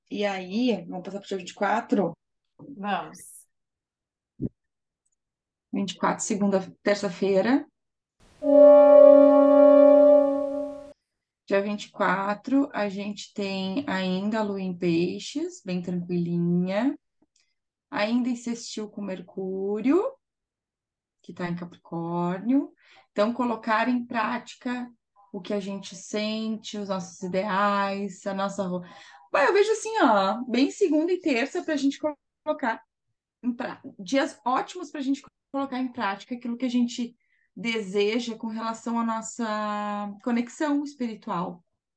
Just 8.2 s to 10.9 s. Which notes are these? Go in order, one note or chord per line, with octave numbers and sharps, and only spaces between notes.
C#4 D5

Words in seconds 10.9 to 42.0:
Dia 24, a gente tem ainda a Lua em Peixes, bem tranquilinha. Ainda insistiu com Mercúrio, que está em Capricórnio. Então, colocar em prática o que a gente sente, os nossos ideais, a nossa. Vai, eu vejo assim, ó, bem segunda e terça para a gente colocar em pra... dias ótimos para a gente colocar em prática aquilo que a gente deseja com relação à nossa conexão espiritual,